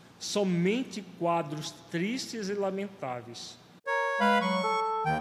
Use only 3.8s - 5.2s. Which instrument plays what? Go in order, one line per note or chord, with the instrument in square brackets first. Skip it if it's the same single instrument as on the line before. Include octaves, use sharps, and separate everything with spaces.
[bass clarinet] A#4 [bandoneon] C#5
[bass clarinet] G#3 [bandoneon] B4 F5 B5
[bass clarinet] F#3 [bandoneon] C#6
[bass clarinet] A4
[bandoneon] D#2 G5 [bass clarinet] D#3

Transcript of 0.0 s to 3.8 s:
somente quadros tristes e lamentáveis,